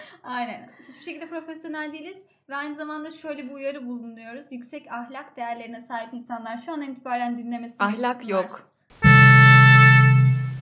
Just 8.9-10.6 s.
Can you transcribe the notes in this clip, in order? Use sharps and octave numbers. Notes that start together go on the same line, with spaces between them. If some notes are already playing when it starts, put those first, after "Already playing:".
C3 D#3 G3 A4